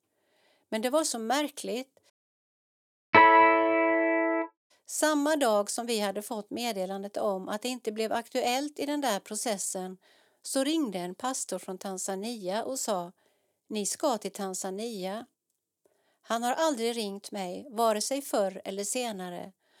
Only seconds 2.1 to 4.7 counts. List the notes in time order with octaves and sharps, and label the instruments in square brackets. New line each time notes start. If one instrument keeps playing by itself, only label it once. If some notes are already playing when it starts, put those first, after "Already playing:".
[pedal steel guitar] E4 A4 C#5 B5